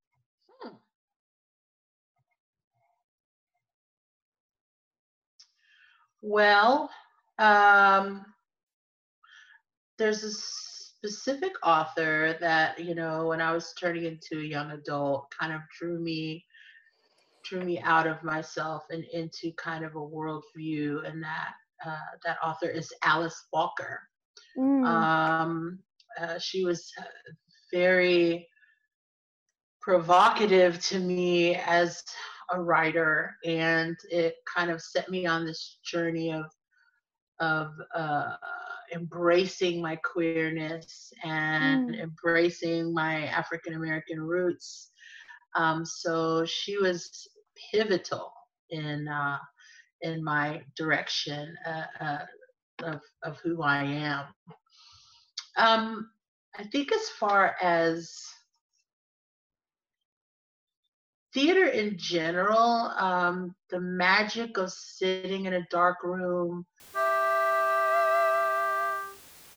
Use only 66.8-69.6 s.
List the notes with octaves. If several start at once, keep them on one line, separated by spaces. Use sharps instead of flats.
G4 E5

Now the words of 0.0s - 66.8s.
Hmm. Well, um, there's a specific author that you know when I was turning into a young adult kind of drew me drew me out of myself and into kind of a worldview, and that uh, that author is Alice Walker. Mm, Um, uh, she was uh, very provocative to me as a writer, and it kind of set me on this journey of of uh, embracing my queerness and Mm. embracing my African American roots. Um, so she was pivotal in uh, in my direction uh, uh, of of who I am. Um, I think as far as theater in general, um, the magic of sitting in a dark room